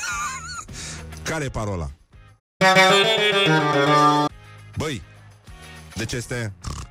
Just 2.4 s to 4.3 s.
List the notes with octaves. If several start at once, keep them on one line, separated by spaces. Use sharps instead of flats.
F#3
F#3
G3
A3
G#3
G3
D#3
D3
C#3
D3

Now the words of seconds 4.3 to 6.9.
Băi, deci este